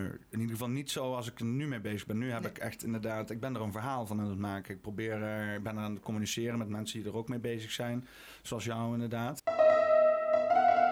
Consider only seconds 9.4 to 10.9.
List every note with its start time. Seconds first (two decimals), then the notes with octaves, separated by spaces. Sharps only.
9.47 E5
9.59 D#5
9.70 E5
10.33 E5
10.50 F5
10.55 F#5
10.68 E5
10.76 F5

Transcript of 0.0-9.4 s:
in ieder geval niet zo als ik er nu mee bezig ben. Nu heb Nee. ik echt inderdaad, ik ben er een verhaal van aan het maken. Ik probeer, ik ben aan het communiceren met mensen die er ook mee bezig zijn. Zoals jou inderdaad.